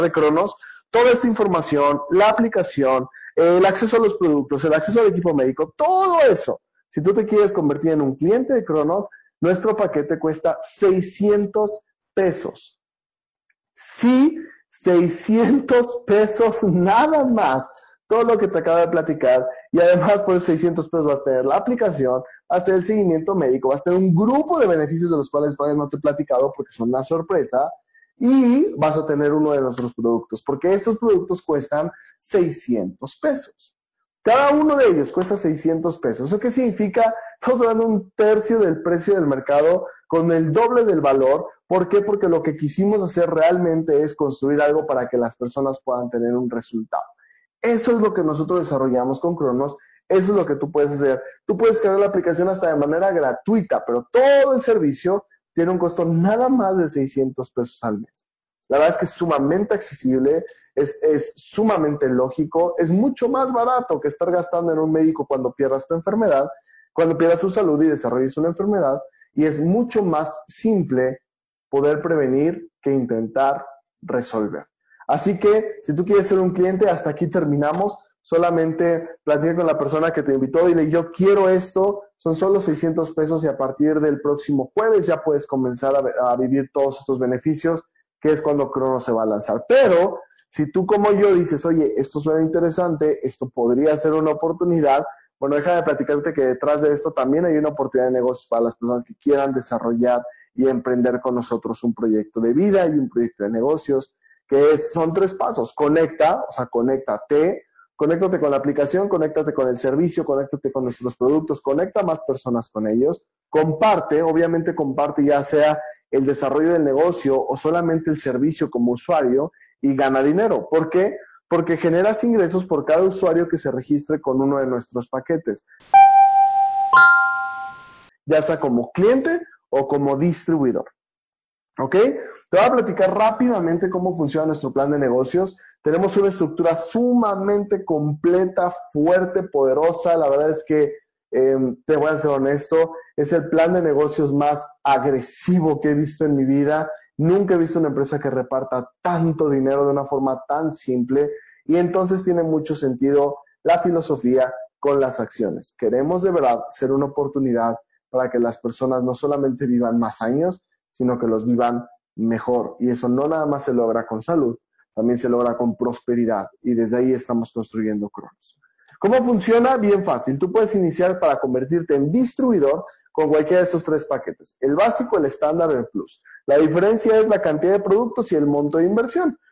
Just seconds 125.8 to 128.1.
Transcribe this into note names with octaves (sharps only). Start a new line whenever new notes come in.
G5
C6 F6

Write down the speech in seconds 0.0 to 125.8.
de Cronos, toda esta información, la aplicación, el acceso a los productos, el acceso al equipo médico, todo eso si tú te quieres convertir en un cliente de Cronos, nuestro paquete cuesta 600 pesos. Sí, 600 pesos nada más. Todo lo que te acabo de platicar. Y además, por 600 pesos vas a tener la aplicación, vas a tener el seguimiento médico, vas a tener un grupo de beneficios de los cuales todavía no te he platicado porque son una sorpresa. Y vas a tener uno de nuestros productos, porque estos productos cuestan 600 pesos. Cada uno de ellos cuesta 600 pesos. ¿Eso qué significa? Estamos dando un tercio del precio del mercado con el doble del valor. ¿Por qué? Porque lo que quisimos hacer realmente es construir algo para que las personas puedan tener un resultado. Eso es lo que nosotros desarrollamos con Cronos. Eso es lo que tú puedes hacer. Tú puedes crear la aplicación hasta de manera gratuita, pero todo el servicio tiene un costo nada más de 600 pesos al mes. La verdad es que es sumamente accesible, es, es, sumamente lógico, es mucho más barato que estar gastando en un médico cuando pierdas tu enfermedad, cuando pierdas tu salud y desarrolles una enfermedad, y es mucho más simple poder prevenir que intentar resolver. Así que si tú quieres ser un cliente, hasta aquí terminamos. Solamente platica con la persona que te invitó, y dile yo quiero esto, son solo 600 pesos y a partir del próximo jueves ya puedes comenzar a, a vivir todos estos beneficios que es cuando Crono se va a lanzar. Pero si tú como yo dices, oye, esto suena interesante, esto podría ser una oportunidad, bueno, déjame platicarte que detrás de esto también hay una oportunidad de negocios para las personas que quieran desarrollar y emprender con nosotros un proyecto de vida y un proyecto de negocios, que son tres pasos. Conecta, o sea, conéctate, conéctate con la aplicación, conéctate con el servicio, conéctate con nuestros productos, conecta más personas con ellos, comparte, obviamente comparte ya sea el desarrollo del negocio o solamente el servicio como usuario y gana dinero. ¿Por qué? Porque generas ingresos por cada usuario que se registre con uno de nuestros paquetes,